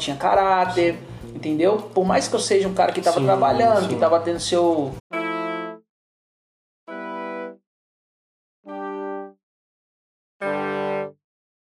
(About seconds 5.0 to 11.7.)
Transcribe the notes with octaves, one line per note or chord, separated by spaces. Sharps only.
F3 A3 E4
G3 B3 E4 B4
G3 D4 G4
G2 D3 G3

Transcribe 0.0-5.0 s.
tinha caráter, entendeu? Por mais que eu seja um cara que estava trabalhando, sim. que estava tendo seu,